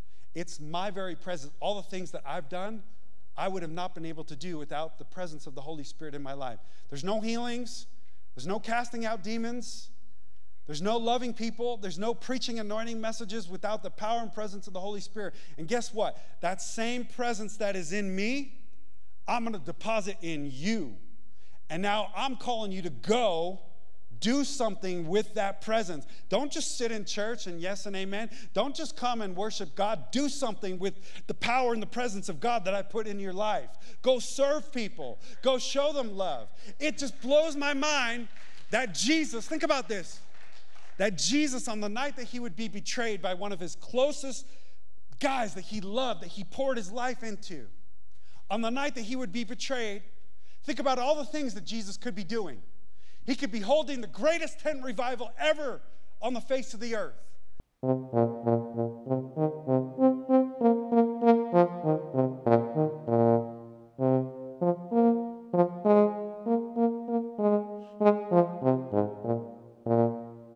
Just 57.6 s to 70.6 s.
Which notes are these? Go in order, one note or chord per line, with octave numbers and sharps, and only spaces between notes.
C3
A#2
A#2
A#2
C3
D#3
C3
C4
C4
A#3
A#3
A#3
F3
D#3
C3
A#2
D#3
A#2
C3
F3
A#3
F3
G#3
A#3
A#3
A#3
G#3
G#3
F3
C3
G#2
A#2
A#2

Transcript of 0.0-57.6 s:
It's my very presence. All the things that I've done, I would have not been able to do without the presence of the Holy Spirit in my life. There's no healings, there's no casting out demons, there's no loving people. There's no preaching anointing messages without the power and presence of the Holy Spirit. And guess what? That same presence that is in me, I'm going to deposit in you. And now I'm calling you to go do something with that presence. Don't just sit in church and yes and amen. Don't just come and worship God. Do something with the power and the presence of God that I put in your life. Go serve people, go show them love. It just blows my mind that Jesus, think about this that Jesus, on the night that he would be betrayed by one of his closest guys that he loved, that he poured his life into, on the night that he would be betrayed, think about all the things that Jesus could be doing. He could be holding the greatest tent revival ever on the face of the earth.